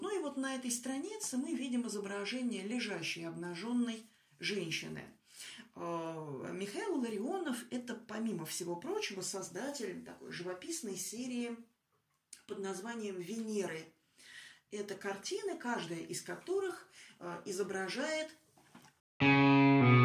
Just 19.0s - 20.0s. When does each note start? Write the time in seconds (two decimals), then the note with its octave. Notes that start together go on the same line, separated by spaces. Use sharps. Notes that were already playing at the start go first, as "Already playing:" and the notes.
19.22 C#3
19.81 B2